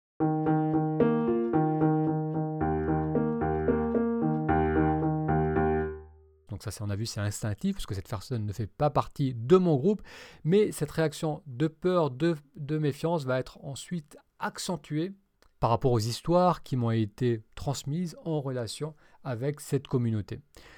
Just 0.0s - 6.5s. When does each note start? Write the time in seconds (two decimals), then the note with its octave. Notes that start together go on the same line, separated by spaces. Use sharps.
0.20 D#3
0.46 D#3
0.74 D#3
1.00 A#3
1.27 F4
1.53 D#3
1.81 D#3
2.07 D#3
2.34 D#3
2.61 D#2
2.88 D#3
3.15 A#3
3.41 D#2
3.68 A#3
3.95 A#3
4.22 D#3
4.49 D#2
4.76 D#3
5.02 D#3
5.28 D#2
5.56 D#2